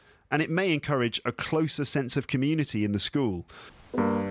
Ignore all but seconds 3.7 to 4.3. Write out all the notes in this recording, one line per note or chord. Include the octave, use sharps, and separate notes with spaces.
B3
G2 A#3